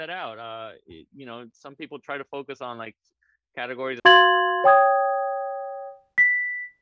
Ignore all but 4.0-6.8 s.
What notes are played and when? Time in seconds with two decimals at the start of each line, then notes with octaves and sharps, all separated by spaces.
4.05 F#4 F5 C6 G#6 A6 F#7
4.64 C#5 G5 D#6 G#6
6.18 B6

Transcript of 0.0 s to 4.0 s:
that out. Uh, you know, some people try to focus on like categories